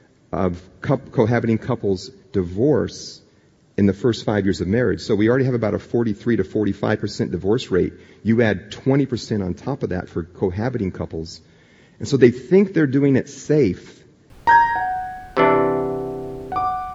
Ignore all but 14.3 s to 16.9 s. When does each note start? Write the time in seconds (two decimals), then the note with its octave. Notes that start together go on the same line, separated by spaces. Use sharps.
14.47 A#5 G6 G#6
14.76 F#5
15.37 C3 E3 D4
16.52 F#5 D6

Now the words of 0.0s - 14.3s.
of cohabiting couples divorce in the first five years of marriage. So we already have about a 43 to 45% divorce rate. You add 20% on top of that for cohabiting couples. And so they think they're doing it safe,